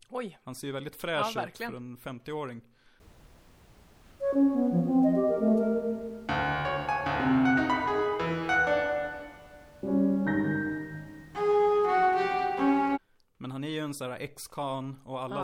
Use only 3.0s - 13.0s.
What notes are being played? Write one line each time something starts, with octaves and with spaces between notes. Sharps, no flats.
C#5
C#4
B3
F3
C4
D#5
G4
A#4
A3
A#4
D2
C#5
G#5
D2
C3
F#5
D#4
B5
G#4
E3
F#5
D4
G3 C#4
G#2 D#3 G6 A#6
G#4
F#4
G4
C#4